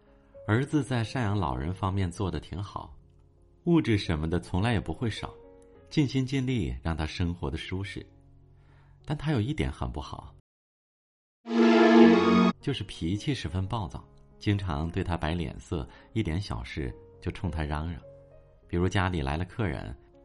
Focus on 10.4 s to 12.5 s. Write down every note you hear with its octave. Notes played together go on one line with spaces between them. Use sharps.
A#3 E4 F4 G#4 A4
F#2 C#6 D#6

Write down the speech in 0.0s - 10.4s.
儿子在赡养老人方面做的挺好，物质什么的从来也不会少，尽心尽力让她生活的舒适。但他有一点很不好。